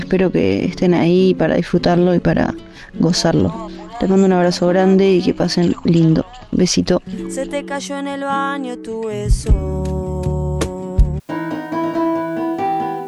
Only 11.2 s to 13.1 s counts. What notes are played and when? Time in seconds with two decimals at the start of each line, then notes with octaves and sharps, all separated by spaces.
11.29 E3 D#4
11.50 B3 D#4
11.72 E3 E4
11.83 D#4
11.94 E3 E4
12.15 E3
12.36 B3
12.58 E3 G4
12.80 B3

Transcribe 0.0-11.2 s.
espero que estén ahí para disfrutarlo y para gozarlo. Les mando un abrazo grande y que pasen lindo. Besito. Se te cayó en el baño tu beso.